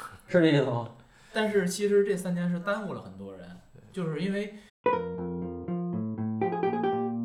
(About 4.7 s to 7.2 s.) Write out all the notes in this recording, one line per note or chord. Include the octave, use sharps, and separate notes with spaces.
B4
F2 A#4
F2
F3
F3
A2
A2
F3 G4
G#4
A#2 G4
G#4
G4
A#2